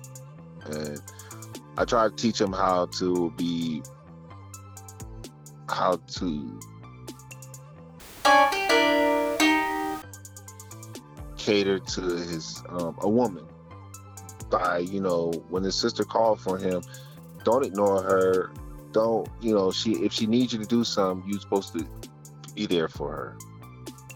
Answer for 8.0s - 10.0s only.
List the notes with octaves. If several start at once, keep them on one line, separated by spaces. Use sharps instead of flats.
C#4 D4 D5 G#5
G4
D4 E4 A#4 D5
D#4 G4